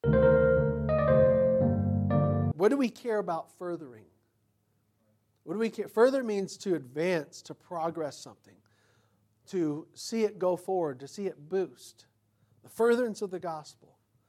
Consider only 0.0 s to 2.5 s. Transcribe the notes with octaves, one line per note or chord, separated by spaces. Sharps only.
D2 C3 D#3 A3 A#4
C5
A#4
D#2 D3 A3
D#5
D5
G1 F2 C3 F3 A3 C5
G2 D3 G3 A#3
G2 D3 F3 A#3 D5